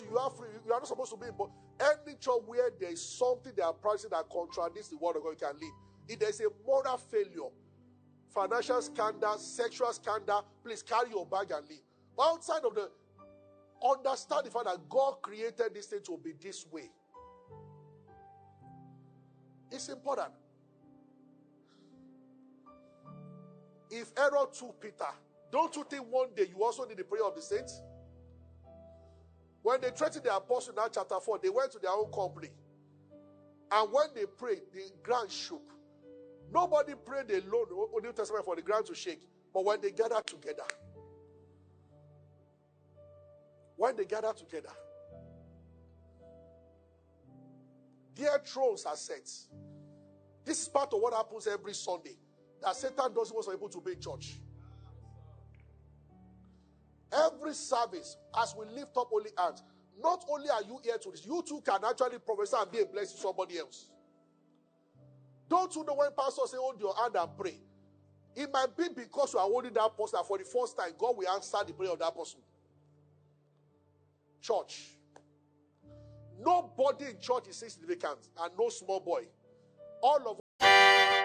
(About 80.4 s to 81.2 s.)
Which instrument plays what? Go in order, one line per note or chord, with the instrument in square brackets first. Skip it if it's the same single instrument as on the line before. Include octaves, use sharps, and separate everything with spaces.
[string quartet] G4 B4 D5 F5 G5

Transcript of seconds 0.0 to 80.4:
you, you are free. You are not supposed to be in but any church where there is something they are practicing that contradicts the word of God, you can leave. If there's a moral failure, financial scandal, sexual scandal, please carry your bag and leave. But outside of the understand the fact that God created this thing to be this way. It's important. If Herod took Peter, don't you think one day you also need the prayer of the saints? When they threatened the apostle in chapter 4, they went to their own company. And when they prayed, the ground shook. Nobody prayed alone the New Testament for the ground to shake. But when they gathered together, when they gather together, their thrones are set. This is part of what happens every Sunday. That Satan doesn't want people to be in church. Every service, as we lift up holy hands, not only are you here to this, you too can actually prophesy and be a blessing to somebody else. Don't you know when pastors say, hold your hand and pray? It might be because you are holding that person for the first time, God will answer the prayer of that person. Church. Nobody in church is insignificant and no small boy. All of